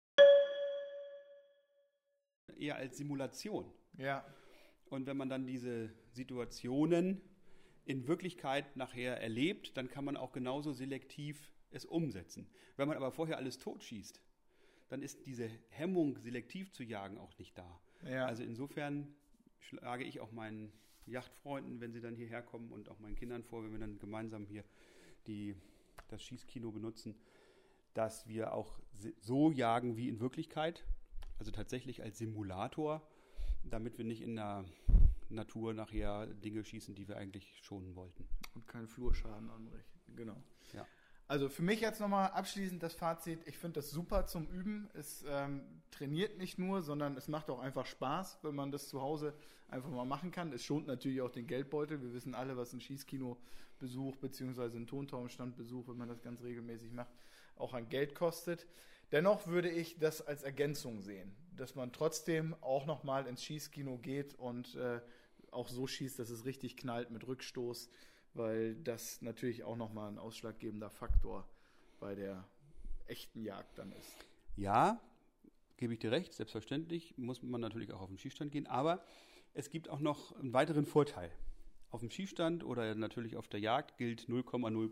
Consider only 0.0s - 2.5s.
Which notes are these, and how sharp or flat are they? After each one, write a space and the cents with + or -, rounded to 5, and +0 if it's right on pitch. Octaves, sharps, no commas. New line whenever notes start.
C#5 +35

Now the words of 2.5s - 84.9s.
eher als Simulation. Ja, Und wenn man dann diese Situationen in Wirklichkeit nachher erlebt, dann kann man auch genauso selektiv es umsetzen. Wenn man aber vorher alles totschießt, dann ist diese Hemmung, selektiv zu jagen, auch nicht da. Ja. Also insofern schlage ich auch meinen Yachtfreunden, wenn sie dann hierher kommen und auch meinen Kindern vor, wenn wir dann gemeinsam hier die, das Schießkino benutzen, dass wir auch so jagen wie in Wirklichkeit, also tatsächlich als Simulator, damit wir nicht in der Natur nachher Dinge schießen, die wir eigentlich schonen wollten. und keinen Flurschaden anrichten. Genau. Ja. Also für mich jetzt nochmal abschließend das Fazit. Ich finde das super zum Üben. Es ähm, trainiert nicht nur, sondern es macht auch einfach Spaß, wenn man das zu Hause einfach mal machen kann. Es schont natürlich auch den Geldbeutel. Wir wissen alle, was ein Schießkinobesuch bzw. ein Tontaubenstandbesuch, wenn man das ganz regelmäßig macht, auch an Geld kostet. Dennoch würde ich das als Ergänzung sehen, dass man trotzdem auch nochmal ins Schießkino geht und äh, auch so schießt, dass es richtig knallt mit Rückstoß, weil das natürlich auch nochmal ein ausschlaggebender Faktor bei der echten Jagd dann ist. Ja, gebe ich dir recht, selbstverständlich muss man natürlich auch auf den Schießstand gehen, aber es gibt auch noch einen weiteren Vorteil. Auf dem Schießstand oder natürlich auf der Jagd gilt 0,0